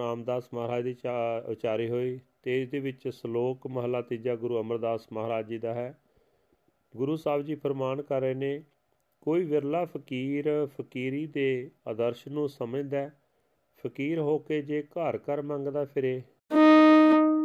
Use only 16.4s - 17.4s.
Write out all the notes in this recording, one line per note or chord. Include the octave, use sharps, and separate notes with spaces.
D#4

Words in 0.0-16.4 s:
ਰਾਮਦਾਸ ਮਹਾਰਾਜ ਦੀ ਉਚਾਰੀ ਹੋਈ। ਤੇ ਇਸ ਦੇ ਵਿੱਚ ਸ਼ਲੋਕ ਮਹੱਲਾ ਤੀਜਾ ਗੁਰੂ ਅਮਰਦਾਸ ਮਹਾਰਾਜ ਜੀ ਦਾ ਹੈ। ਗੁਰੂ ਸਾਹਿਬ ਜੀ ਫਰਮਾਨ ਕਰ ਰਹੇ ਨੇ ਕੋਈ ਵਿਰਲਾ ਫਕੀਰ ਫਕੀਰੀ ਦੇ ਆਦਰਸ਼ ਨੂੰ ਸਮਝਦਾ ਫਕੀਰ ਹੋ ਕੇ ਜੇ ਘਰ ਘਰ ਮੰਗਦਾ ਫਿਰੇ,